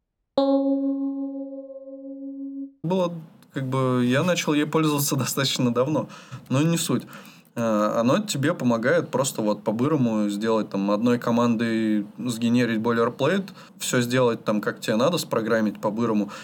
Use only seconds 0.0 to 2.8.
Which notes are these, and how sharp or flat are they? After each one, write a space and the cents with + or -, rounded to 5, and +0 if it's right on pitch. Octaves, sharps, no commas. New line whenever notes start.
C#4 -15 C5 +30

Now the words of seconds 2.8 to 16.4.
было, как бы, я начал ей пользоваться достаточно давно. Но не суть. Э, Оно тебе помогает просто вот по-бырому сделать там одной командой сгенерить бойлерплейт, все сделать там как тебе надо, спрограммить по-бырому.